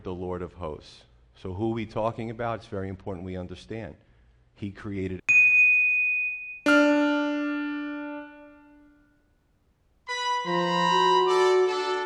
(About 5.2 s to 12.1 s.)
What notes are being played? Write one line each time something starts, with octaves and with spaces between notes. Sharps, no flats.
D#7
D4 F6
B4 B5
F3 C5 A#5 B5
F#4
A4 D5
D4 A4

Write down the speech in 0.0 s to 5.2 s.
the Lord of hosts. So who are we talking about? It's very important we understand. He created